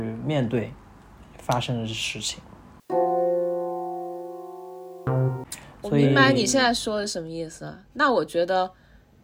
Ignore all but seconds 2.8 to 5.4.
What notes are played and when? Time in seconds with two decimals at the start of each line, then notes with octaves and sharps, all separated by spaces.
2.90 F3 F#4
5.07 C3 A#4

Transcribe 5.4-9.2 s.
我明白你现在说的什么意思。那我觉得，